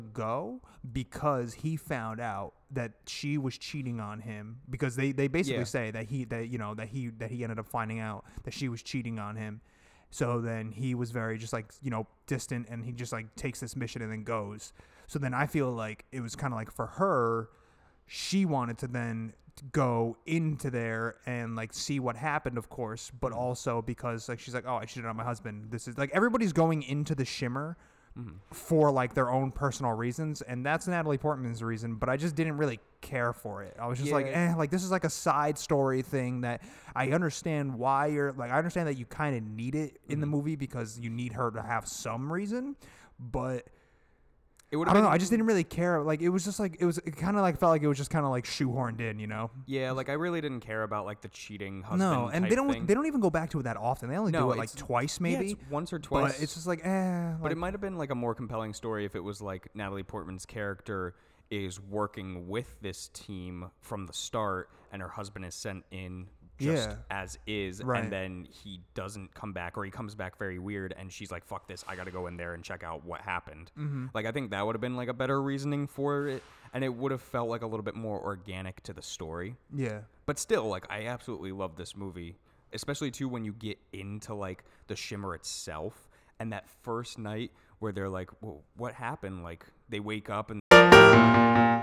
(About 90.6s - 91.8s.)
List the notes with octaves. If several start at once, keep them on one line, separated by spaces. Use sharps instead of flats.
F3 A#4 D5
A2 G4 A#4
A#2
A#2
A#2